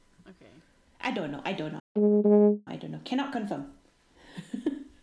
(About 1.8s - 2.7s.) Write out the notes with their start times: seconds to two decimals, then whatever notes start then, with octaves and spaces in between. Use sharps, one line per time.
1.96 G#3
2.24 G#3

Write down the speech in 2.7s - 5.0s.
I don't know. Cannot confirm.